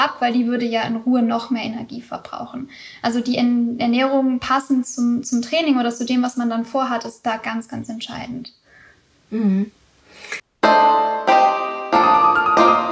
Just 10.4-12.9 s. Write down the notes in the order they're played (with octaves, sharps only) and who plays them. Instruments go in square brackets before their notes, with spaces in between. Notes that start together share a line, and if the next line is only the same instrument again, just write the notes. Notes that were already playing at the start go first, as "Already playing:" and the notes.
[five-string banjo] A3 D4 A4 C5 D#5 [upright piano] C6
[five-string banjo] C4 G4 C5 D#5
[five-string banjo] F3 A#3 D4 A4 [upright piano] D6
[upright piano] D#6
D6
D#6
F6
D#6
[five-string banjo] A#3 F4 C5 D#5 [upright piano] D6
[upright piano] D#6